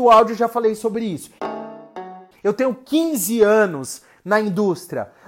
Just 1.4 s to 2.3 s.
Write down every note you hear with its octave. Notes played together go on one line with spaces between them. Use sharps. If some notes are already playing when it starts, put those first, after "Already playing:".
D#3 A3 C#4
F#3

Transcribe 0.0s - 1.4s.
do áudio eu já falei sobre isso.